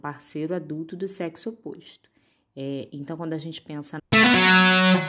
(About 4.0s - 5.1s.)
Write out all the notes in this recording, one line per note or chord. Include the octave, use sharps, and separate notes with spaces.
A3
B3
F#3